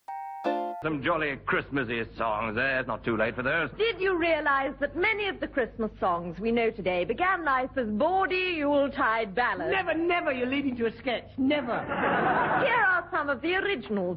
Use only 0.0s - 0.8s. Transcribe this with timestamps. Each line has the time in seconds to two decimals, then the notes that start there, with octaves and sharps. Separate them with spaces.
0.08 G5 A#5
0.44 A3 D4 F4 C5 F5 A5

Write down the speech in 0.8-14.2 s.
some jolly Christmassy songs? Eh? It's not too late for those. Did you realize that many of the Christmas songs we know today began life as bawdy Yuletide ballads? Never, never. You're leading to a sketch. Never. Here are some of the original